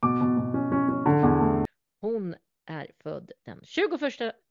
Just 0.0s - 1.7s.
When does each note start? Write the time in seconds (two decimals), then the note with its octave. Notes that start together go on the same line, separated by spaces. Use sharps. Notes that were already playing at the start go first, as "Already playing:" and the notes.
0.03 B2 D6
0.21 B2
0.37 B2
0.54 C#4
0.72 C#4
0.89 C#4
1.06 D3
1.23 E2
1.40 A3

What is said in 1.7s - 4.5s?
hon är född den 21